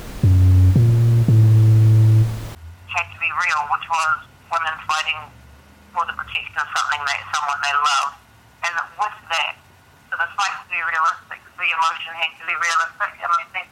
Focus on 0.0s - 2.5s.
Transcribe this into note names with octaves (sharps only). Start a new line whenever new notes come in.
F#2
A#2
A2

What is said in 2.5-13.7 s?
had to be real, which was women fighting for the protection of something that someone they love, and with that, for the fight to be realistic, the emotion had to be realistic, and I think